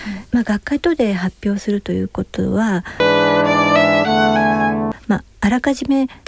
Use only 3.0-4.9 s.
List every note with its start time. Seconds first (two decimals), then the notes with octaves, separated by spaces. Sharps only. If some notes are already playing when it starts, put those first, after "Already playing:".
Already playing: G#2 E3 G#3 D4 B4
3.46 D5
3.76 E5
4.06 E2 D3 A3 F#5
4.36 G#5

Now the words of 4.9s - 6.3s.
まあ、あらかじめ例